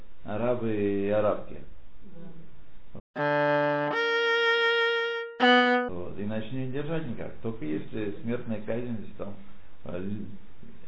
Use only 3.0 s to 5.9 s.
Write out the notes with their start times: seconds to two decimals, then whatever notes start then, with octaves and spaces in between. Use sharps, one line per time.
3.17 D3
3.94 A#4
5.40 B3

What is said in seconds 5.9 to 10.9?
Вот. Иначе не держать никак. Только если смертная казнь, если там э,